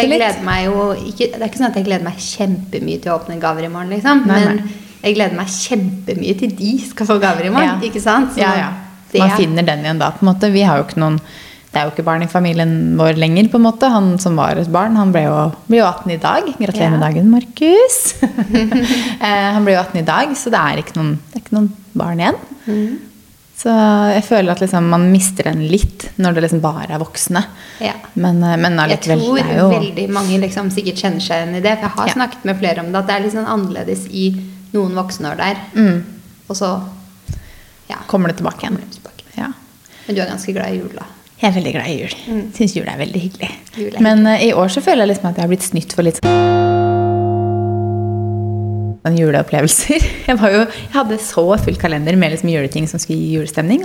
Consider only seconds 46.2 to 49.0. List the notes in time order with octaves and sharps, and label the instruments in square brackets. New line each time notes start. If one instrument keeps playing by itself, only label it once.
[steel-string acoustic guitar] G#2 F4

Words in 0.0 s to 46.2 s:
litt. ikke, Det er ikke sånn at jeg gleder meg kjempemye til å åpne gaver i morgen, liksom. Nei, men nei. jeg gleder meg kjempemye til de skal få gaver i morgen. Ja. Ikke sant? Så Ja, ja. Det Man er- finner den igjen da. på en måte. Vi har jo ikke noen, Det er jo ikke barn i familien vår lenger. på en måte. Han som var et barn, han ble jo, ble jo 18 i dag. Gratulerer med dagen, Markus. Eh, han ble jo 18 i dag, så det er ikke noen, det er ikke noen barn igjen. Mm. Så jeg føler at liksom man mister den litt når det liksom bare er voksne. Ja. Men, men allikevel Jeg tror det jo veldig mange liksom sikkert kjenner seg igjen i det. For jeg har Ja. snakket med flere om det, at det er litt sånn annerledes i noen voksenår der. mm, Og så ja. Kommer det tilbake igjen. tilbake. Ja. Men du er ganske glad i jul, da. Jeg er veldig glad i jul. Mm. Syns jul er veldig hyggelig. Er hyggelig. Men uh, i år så føler jeg liksom at jeg har blitt snytt for litt